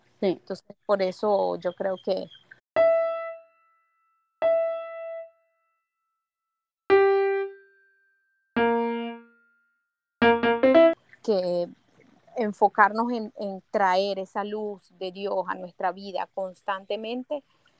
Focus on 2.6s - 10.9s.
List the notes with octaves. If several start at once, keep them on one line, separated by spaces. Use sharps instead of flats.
E5
E5
G4
A#3
A#3
A#3
C4
E4